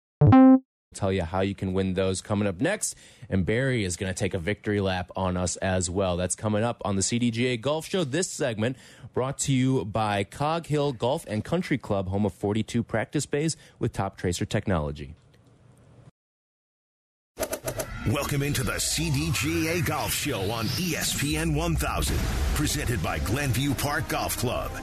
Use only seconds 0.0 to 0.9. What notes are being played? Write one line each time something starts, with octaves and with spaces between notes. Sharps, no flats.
D3
G#2
C4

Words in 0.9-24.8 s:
tell you how you can win those coming up next. And Barry is going to take a victory lap on us as well. That's coming up on the CDGA Golf Show. This segment brought to you by Cog Hill Golf and Country Club, home of 42 practice bays with Toptracer technology. Welcome into the CDGA Golf Show on ESPN 1000, presented by Glenview Park Golf Club.